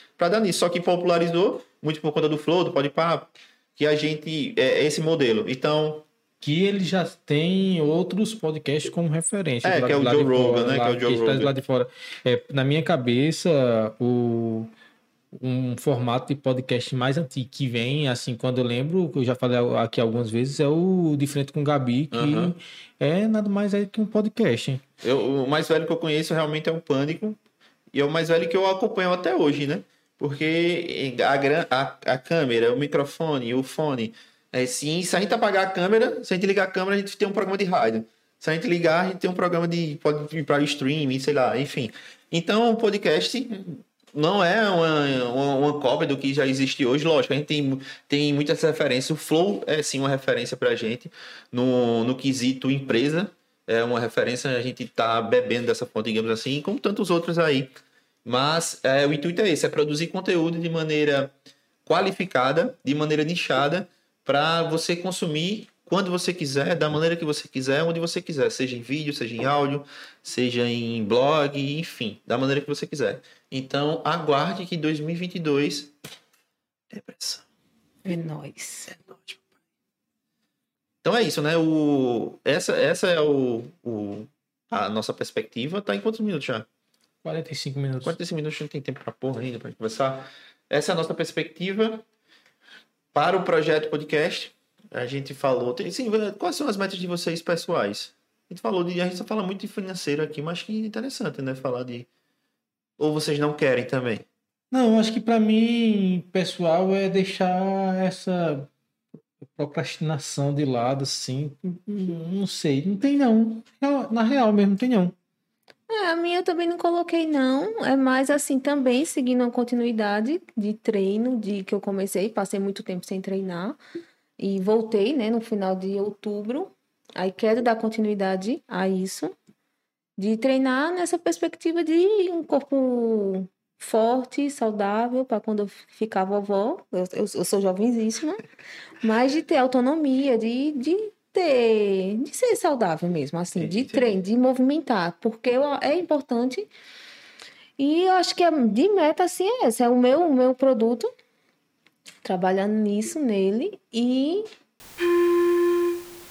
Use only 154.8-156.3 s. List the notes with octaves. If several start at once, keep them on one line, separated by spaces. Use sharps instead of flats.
F4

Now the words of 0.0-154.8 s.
para dar nisso. Só que popularizou, muito por conta do Flow, do Podpah, que a gente. É, é esse modelo. Então, Que ele já tem outros podcasts como referência. É, que é o Joe Rogan, né, que é o lá- Joe está Rogan. lado de fora. É, na minha cabeça, o um formato de podcast mais antigo que vem, assim, quando eu lembro, que eu já falei aqui algumas vezes, é o De Frente com o Gabi, que Aham. é nada mais é que um podcast. hein? Eu, o mais velho que eu conheço realmente é o Pânico. E é o mais velho que eu acompanho até hoje, né? Porque a, gran- a, a câmera, o microfone, o fone. É, sim, se a gente apagar a câmera, se a gente ligar a câmera, a gente tem um programa de rádio. Se a gente ligar, a gente tem um programa de. Pode vir para streaming, sei lá, enfim. Então, o podcast não é uma, uma, uma cópia do que já existe hoje. Lógico, a gente tem, tem muitas referências. O Flow é sim uma referência pra gente no, no quesito empresa. É uma referência, a gente tá bebendo dessa fonte, digamos assim, como tantos outros aí. Mas é, o intuito é esse, é produzir conteúdo de maneira qualificada, de maneira nichada, para você consumir quando você quiser, da maneira que você quiser, onde você quiser, seja em vídeo, seja em áudio, seja em blog, enfim, da maneira que você quiser. Então, aguarde que 2022 é pressão. É nóis. É nóis, papai. Então é isso, né? O, essa, essa é o, o- a nossa perspectiva. Tá em quantos minutos já? 45 minutos. 45 minutos não tem tempo pra porra ainda pra gente conversar. Essa é a nossa perspectiva para o projeto podcast. A gente falou. Tem, sim, quais são as metas de vocês pessoais? A gente falou de. A gente só fala muito de financeiro aqui, mas que interessante, né? Falar de. Ou vocês não querem também? Não, acho que para mim, pessoal, é deixar essa procrastinação de lado, assim. Não sei, não tem não. Na real mesmo, não tem não. É, a minha eu também não coloquei, não. É mais assim também, seguindo a continuidade de treino, de que eu comecei, passei muito tempo sem treinar. E voltei, né, no final de outubro. Aí quero dar continuidade a isso. de treinar nessa perspectiva de um corpo forte, saudável, para quando eu ficar vovó, eu, eu, eu sou jovenzíssima, mas de ter autonomia, de, de ter, de ser saudável mesmo, assim, de treino, de movimentar, porque eu, é importante. E eu acho que a, de meta, assim, é essa, é o meu, o meu produto, trabalhando nisso, nele, e,